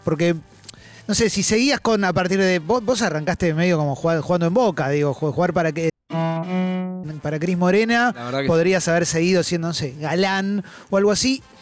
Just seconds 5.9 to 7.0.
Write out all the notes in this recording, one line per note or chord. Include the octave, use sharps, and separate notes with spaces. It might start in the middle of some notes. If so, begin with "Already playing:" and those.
E3
F#3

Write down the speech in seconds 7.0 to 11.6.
para Cris Morena. Podrías haber seguido siendo, no sé, galán o algo así.